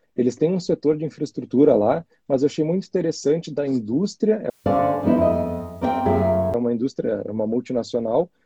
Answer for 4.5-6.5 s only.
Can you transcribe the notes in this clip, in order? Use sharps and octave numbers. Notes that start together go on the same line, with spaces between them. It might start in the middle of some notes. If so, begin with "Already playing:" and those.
D3 C#4 A4 C5 D5 F5
F3 G#3 B3 D#4 E4
F2 D#5
A#3 C4 D#5 G5
F#2 C#3 A3 F4 G#4 E5